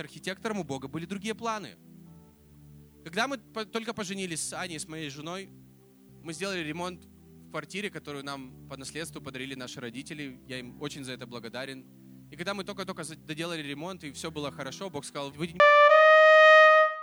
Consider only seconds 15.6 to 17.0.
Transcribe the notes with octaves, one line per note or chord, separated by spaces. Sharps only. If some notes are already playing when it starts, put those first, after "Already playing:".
Already playing: D5
D#5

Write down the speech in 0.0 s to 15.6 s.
архитектором, у Бога были другие планы. Когда мы только поженились с Аней, с моей женой, мы сделали ремонт в квартире, которую нам по наследству подарили наши родители. Я им очень за это благодарен. И когда мы только-только доделали ремонт, и все было хорошо, Бог сказал, вы не